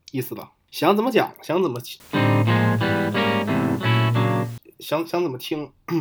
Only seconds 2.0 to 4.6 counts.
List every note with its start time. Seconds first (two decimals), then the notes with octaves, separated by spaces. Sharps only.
2.13 A2 D3 G3 C4 D#4
2.47 A#2 F3 G#3
2.80 G#2 E3 G3 B3
3.14 G3 A#3 C#4 F#4 A#4
3.48 E2 C3 E3 A3
3.81 A#2 F#3 A3 C#4 E4
4.15 C#3 F#3 A#3 D4